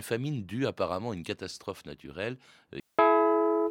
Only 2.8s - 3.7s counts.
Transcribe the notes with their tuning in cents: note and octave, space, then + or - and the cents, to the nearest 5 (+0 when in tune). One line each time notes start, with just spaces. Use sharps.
E4 +15 G#4 +45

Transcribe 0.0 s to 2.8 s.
famine due apparemment à une catastrophe naturelle euh,